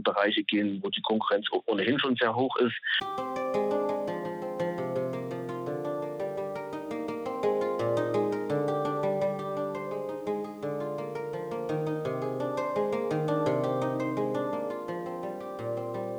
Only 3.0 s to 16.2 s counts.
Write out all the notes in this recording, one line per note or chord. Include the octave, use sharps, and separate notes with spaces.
G4
C4
D5
G#3
D4
G#3
F3
F3
C4
F3
C3
C3
A#3
F3
F4
D3
D4
A#3
G3
G3
A#4
D#4
A#3
A#3
C4
G#3
F4
A#2
D#4
G#3
A#4
D3
G4
D4
G3
G3
G4
D4
C5
G#3
D#4
G#3
G#4
D3
F4
A#3
A#4
F3
A#3
D#3
D#4
C3
G#4
D4
C5
G#3
A#3
D#3
D4
C3
G4
D#4
C5
G#3
D4
A#3
F4
F3
C4
G3
G4
A#2
C4
G3